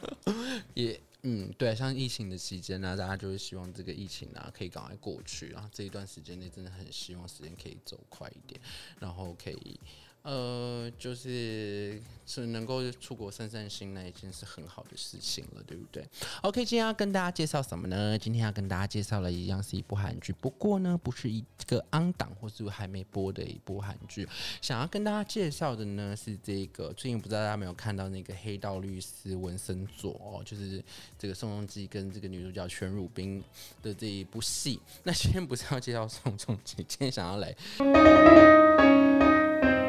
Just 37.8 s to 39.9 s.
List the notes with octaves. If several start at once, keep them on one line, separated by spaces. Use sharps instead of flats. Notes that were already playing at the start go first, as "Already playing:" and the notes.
Already playing: C#4 C#5
D#4 D#5
D#4 D#5
D#4 D#5
E4 E5
D#4 D#5
C#4 C#5
D#4 D#5
C4 C5